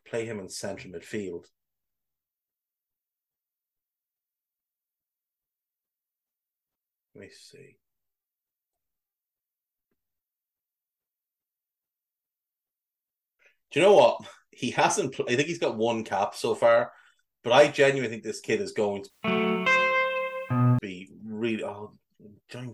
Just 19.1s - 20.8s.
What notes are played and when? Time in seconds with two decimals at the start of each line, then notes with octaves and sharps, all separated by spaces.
19.24 F#3 A3
19.66 C5
20.50 B2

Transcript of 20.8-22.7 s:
be really. Oh, join